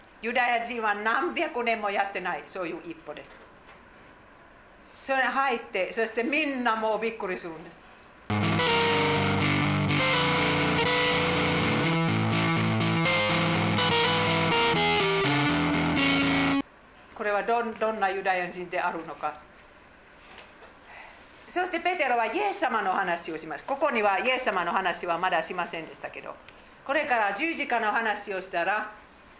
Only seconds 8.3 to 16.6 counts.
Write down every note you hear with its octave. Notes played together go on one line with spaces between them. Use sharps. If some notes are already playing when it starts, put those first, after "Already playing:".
Already playing: G#2 A4
E3
B4
G2 A#4
D3
G2
D3
G2
D3
C5
F2 B4
D3
F2
A#4
D3 B4
F2
D3
A2
E3
A2
E3
A2
E3
G#2 C5
E3
G#2
E3 B4
A#4
G#2 B4
E3
E2 A#4
E2 G#4
E3 G4
C#3 D4
E2
E2
E2 C#4
E2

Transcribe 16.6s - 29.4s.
これはどどんなユダヤ人であるのか。そしてペテロはイエス様の話をします。ここにはイエス様の話はまだしませんでしたけど。これから十字架の話をしたら